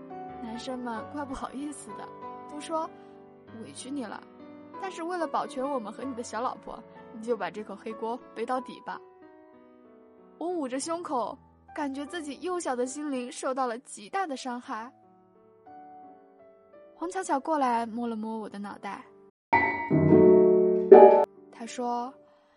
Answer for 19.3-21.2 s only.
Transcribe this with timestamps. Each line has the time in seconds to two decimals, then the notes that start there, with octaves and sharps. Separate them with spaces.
19.53 A#5 B6 C#7
19.91 F#2 D#3
20.09 F#3 A3 D#4
20.92 A4 D5 D#5 F#5 G#5 A5